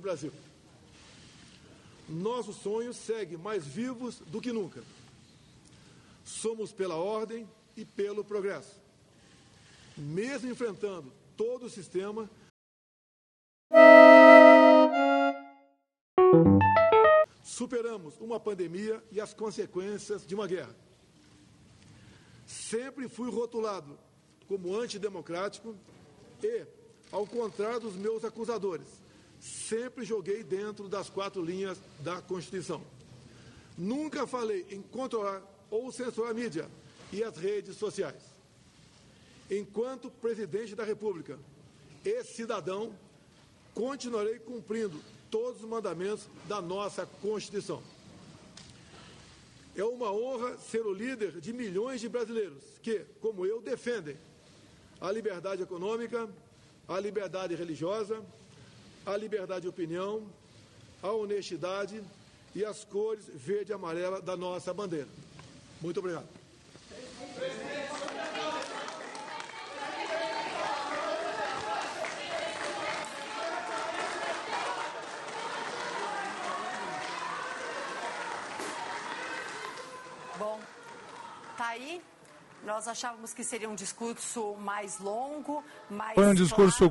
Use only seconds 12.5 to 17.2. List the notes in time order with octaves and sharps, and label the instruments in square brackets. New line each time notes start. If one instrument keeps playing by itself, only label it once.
[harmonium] C4 D#4 D#5 [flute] E5
[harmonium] C#4 F5
[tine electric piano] F#4
E3
G2
A5
E5
A4
D#5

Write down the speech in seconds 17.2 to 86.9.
superamos uma pandemia e as consequências de uma guerra. Sempre fui rotulado como antidemocrático e, ao contrário dos meus acusadores, sempre joguei dentro das quatro linhas da Constituição. Nunca falei em controlar ou censurar a mídia e as redes sociais. Enquanto presidente da República e cidadão, continuarei cumprindo todos os mandamentos da nossa Constituição. É uma honra ser o líder de milhões de brasileiros que, como eu, defendem a liberdade econômica, a liberdade religiosa, a liberdade de opinião, a honestidade e as cores verde e amarela da nossa bandeira. Muito obrigado. Bom, tá aí. Nós achávamos que seria um discurso mais longo, mais. Foi um discurso